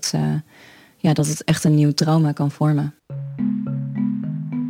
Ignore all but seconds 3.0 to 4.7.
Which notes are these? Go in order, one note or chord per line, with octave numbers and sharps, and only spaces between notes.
C#3
G#3 B3
C#3
G#3 B3
D#3
B3